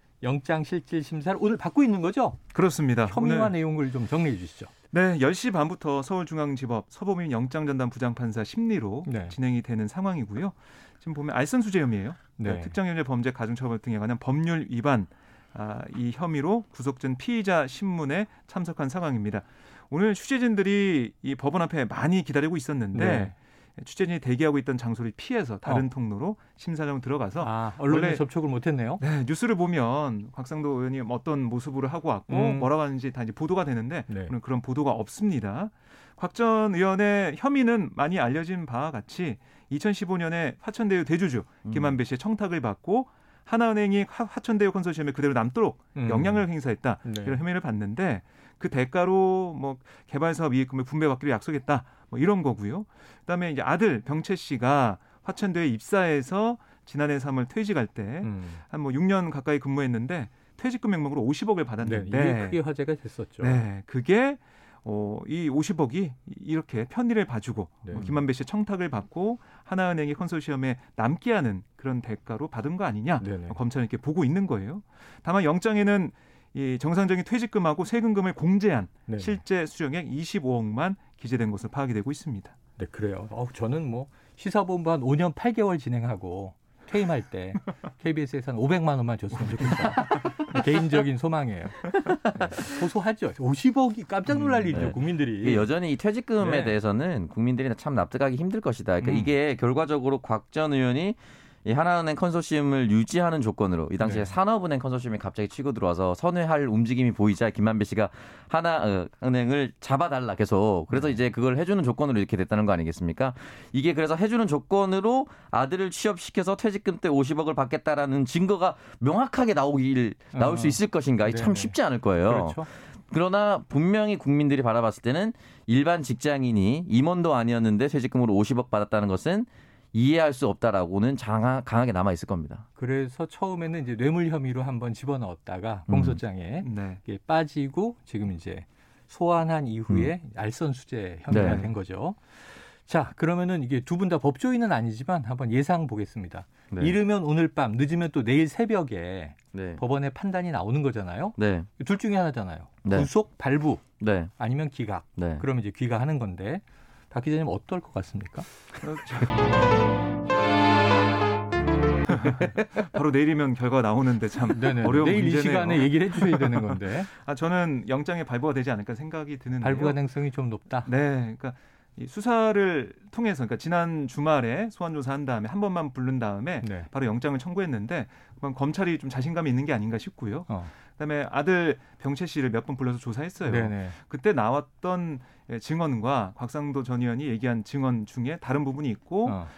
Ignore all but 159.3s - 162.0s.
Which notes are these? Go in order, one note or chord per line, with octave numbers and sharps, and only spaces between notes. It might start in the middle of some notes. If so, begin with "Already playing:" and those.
Already playing: B1 A2 F3 B3 D4
G#4
C5
B4
A4
B4
G#2 G#3 D4 F4 A4 C5
B4
G#4
D2 D3 F3 A3 F4
E4
A4